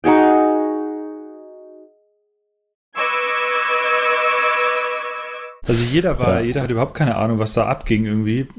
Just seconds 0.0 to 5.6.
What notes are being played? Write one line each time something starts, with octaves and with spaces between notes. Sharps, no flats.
D#4 F#4 G#4 G5
B4 D#5 C#6 D6 E6 G#6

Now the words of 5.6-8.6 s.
Also jeder war, Ja. jeder hat überhaupt keine Ahnung, was da abging irgendwie.